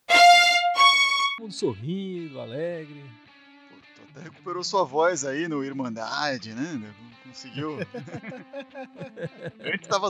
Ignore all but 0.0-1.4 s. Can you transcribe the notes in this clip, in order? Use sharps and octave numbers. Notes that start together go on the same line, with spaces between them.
F5
C#6